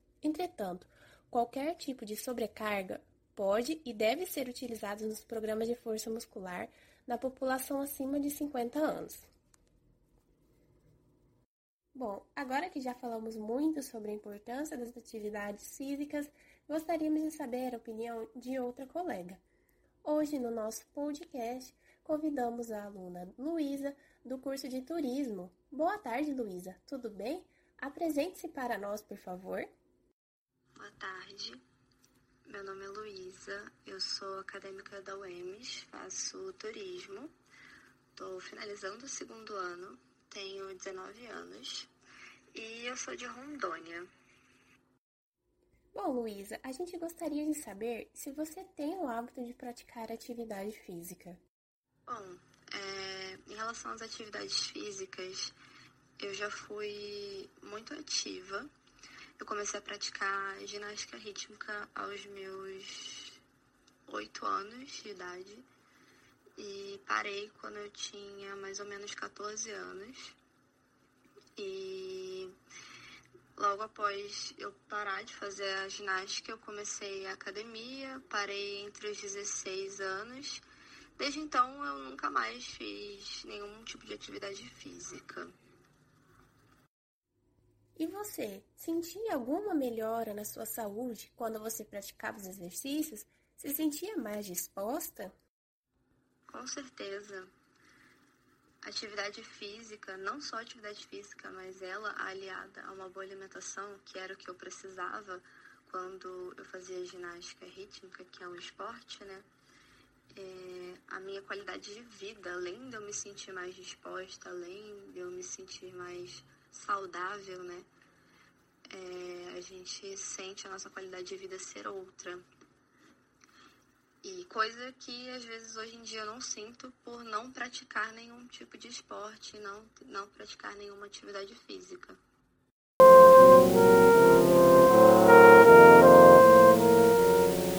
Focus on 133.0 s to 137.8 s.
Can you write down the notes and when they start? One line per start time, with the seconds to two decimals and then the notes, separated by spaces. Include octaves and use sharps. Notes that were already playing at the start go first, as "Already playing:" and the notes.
Already playing: F#2 F3 A3 C5
133.35 C2 A#2 F#3 C4
133.73 A#4
134.12 C#2 C3 F3
134.50 C5
134.87 A2 F#3 C4
135.25 A#4
135.63 F2 C3 D#3 A#3 A#4
136.01 C5
136.39 A2 F3 A#3
136.77 A#4
137.16 F2 C#3 F#3